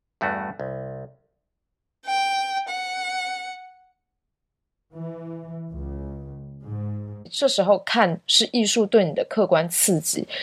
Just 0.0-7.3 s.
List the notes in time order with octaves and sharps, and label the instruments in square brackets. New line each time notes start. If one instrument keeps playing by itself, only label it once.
[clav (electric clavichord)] E2 G2 A3 F#4
C2
[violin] G5
F#5
[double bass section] E3
C#2
G#2